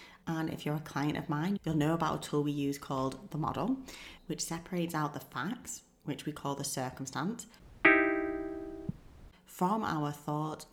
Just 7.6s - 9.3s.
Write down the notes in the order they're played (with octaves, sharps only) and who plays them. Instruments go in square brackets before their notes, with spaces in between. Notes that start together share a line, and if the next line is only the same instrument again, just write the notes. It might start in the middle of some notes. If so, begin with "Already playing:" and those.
[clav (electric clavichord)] D#4 E4 G4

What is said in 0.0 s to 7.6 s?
And if you're a client of mine, you'll know about a tool we use called the model, which separates out the facts, which we call the circumstance,